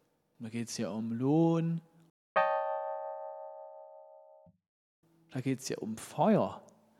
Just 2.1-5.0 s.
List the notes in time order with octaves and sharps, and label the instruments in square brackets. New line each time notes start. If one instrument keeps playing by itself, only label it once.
[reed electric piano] C#5 D#5 G5 A5